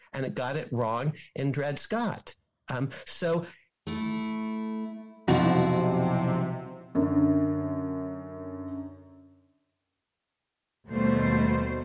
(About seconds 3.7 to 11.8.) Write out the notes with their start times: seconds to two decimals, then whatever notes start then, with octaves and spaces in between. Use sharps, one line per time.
3.87 A3 E4
5.28 B1 F2 C3 F3 C4 E4 F#4
6.95 F#2 D3
10.88 D#2 B2 G3 A3 C5